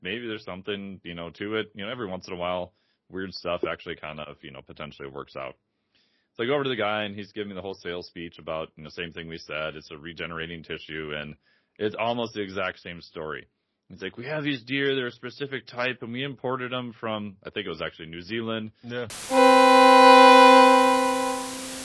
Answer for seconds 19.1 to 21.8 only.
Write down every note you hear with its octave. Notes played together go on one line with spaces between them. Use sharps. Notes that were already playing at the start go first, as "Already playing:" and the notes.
C4 B4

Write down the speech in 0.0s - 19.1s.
Maybe there's something, you know, to it. You know, every once in a while, weird stuff actually kind of, you know, potentially works out. So I go over to the guy and he's giving me the whole sales speech about, you know, same thing we said. It's a regenerating tissue and it's almost the exact same story. He's like, we have these deer, they're a specific type and we imported them from, I think it was actually New Zealand yeah.